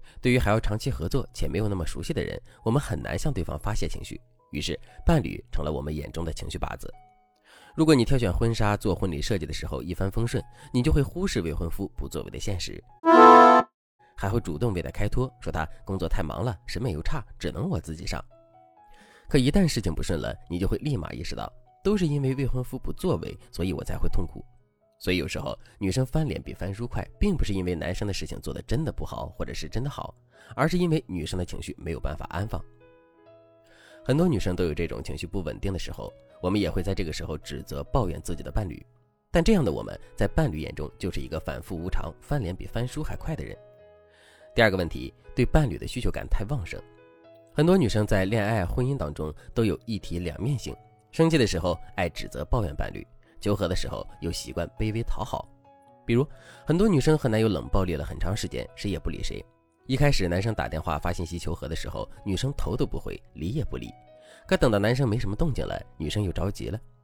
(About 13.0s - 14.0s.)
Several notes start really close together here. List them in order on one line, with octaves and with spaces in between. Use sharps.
E4 F4 B3 A4